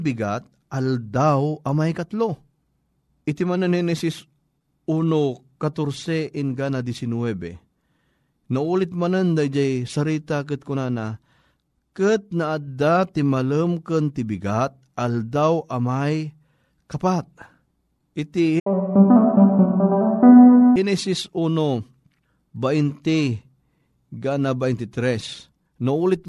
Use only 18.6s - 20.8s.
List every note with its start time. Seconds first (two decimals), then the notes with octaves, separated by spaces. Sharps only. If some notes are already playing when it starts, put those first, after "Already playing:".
18.66 G3
18.73 F#3
18.95 G3
19.10 B3
19.16 A3
19.37 G3
19.59 F#3
19.80 G3
19.91 G3
20.01 A3
20.23 B3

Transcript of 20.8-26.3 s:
Genesis 1, 20, gana 23. Naulit